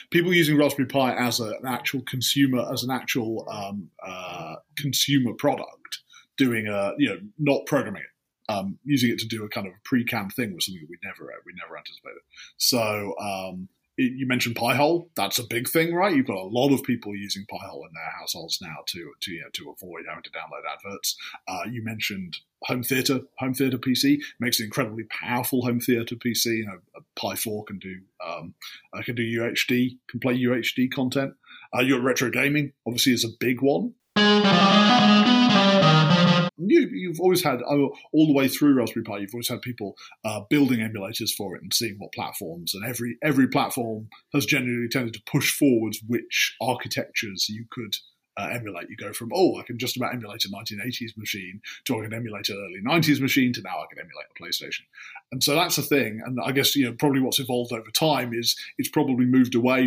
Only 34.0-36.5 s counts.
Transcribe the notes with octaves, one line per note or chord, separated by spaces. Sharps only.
G#3
G3
F3
G3
G#3
B3
G#3
B3
G#3
G3
D#3
F3
F3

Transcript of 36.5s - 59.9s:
You, have always had uh, all the way through Raspberry Pi. You've always had people uh, building emulators for it and seeing what platforms. And every every platform has generally tended to push forwards which architectures you could uh, emulate. You go from, oh, I can just about emulate a 1980s machine to I can emulate an early 90s machine to now I can emulate a PlayStation. And so that's a thing. And I guess, you know, probably what's evolved over time is it's probably moved away